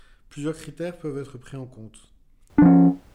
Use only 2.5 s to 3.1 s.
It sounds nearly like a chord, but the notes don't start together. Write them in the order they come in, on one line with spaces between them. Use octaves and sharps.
D4 F3 C#4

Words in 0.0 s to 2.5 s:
Plusieurs critères peuvent être pris en compte.